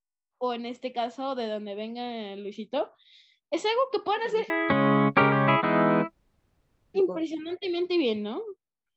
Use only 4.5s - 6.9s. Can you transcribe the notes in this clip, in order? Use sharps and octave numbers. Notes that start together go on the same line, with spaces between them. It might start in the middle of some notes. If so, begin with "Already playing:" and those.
Already playing: E4 G#4
C#3 G#3 C#4
C#3 G#3 C#4 G4 A#4
G4
E4 G#4
E3 G#3 B3 D#4 E4 G#4